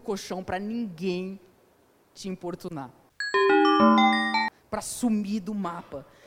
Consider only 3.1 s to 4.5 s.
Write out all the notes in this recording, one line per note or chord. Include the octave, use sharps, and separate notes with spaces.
G#6
G4
D#4
D6
A3
G5
A#6
A5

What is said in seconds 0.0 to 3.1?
colchão para ninguém te importunar,